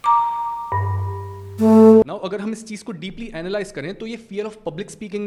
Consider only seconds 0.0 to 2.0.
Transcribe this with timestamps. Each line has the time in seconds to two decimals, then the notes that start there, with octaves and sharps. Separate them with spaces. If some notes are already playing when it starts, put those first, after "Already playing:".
0.04 A#5 D6
0.72 G2
1.59 A3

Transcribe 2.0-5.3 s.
नाउ अगर हम इस चीज़ को डीपली एनालाइज करें तो ये फियर ऑफ़ पब्लिक स्पीकिंग